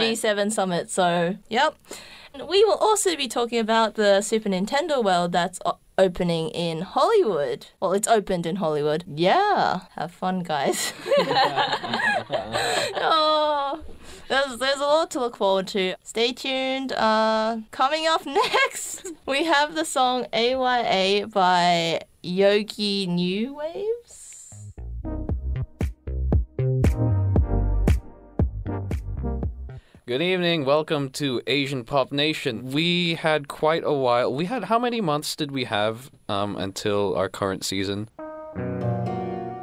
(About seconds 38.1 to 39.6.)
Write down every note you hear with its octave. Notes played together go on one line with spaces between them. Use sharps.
D#4
F#2 B2
A#2
A#3 F4 F#4